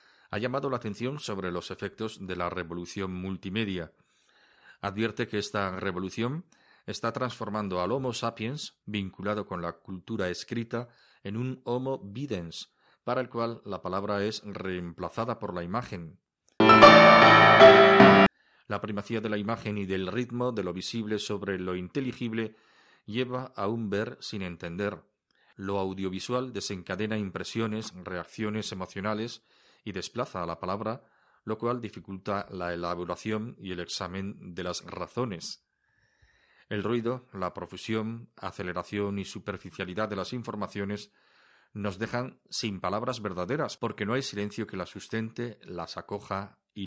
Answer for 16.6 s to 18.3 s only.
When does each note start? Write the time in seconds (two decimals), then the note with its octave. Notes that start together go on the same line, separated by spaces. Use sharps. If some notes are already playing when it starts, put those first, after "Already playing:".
Already playing: A2 G3
16.69 E6
16.82 A1 D5 D6
17.22 A1
17.60 G3 E4 E5
18.00 G2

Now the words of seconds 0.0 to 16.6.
ha llamado la atención sobre los efectos de la revolución multimedia. Advierte que esta revolución está transformando al Homo sapiens, vinculado con la cultura escrita, en un Homo Videns, para el cual la palabra es reemplazada por la imagen.